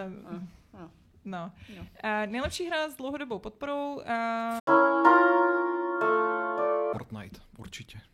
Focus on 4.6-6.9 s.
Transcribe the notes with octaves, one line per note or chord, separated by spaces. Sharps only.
C#4 E4 A#4
F4 A#4 A#5
A3
D5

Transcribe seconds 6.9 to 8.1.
Fortnite, určitě.